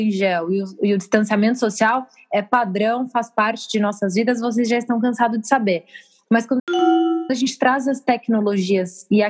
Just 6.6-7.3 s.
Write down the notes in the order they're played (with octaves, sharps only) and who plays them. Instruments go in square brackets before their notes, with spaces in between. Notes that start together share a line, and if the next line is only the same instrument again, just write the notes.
[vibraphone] F4
F#5
E4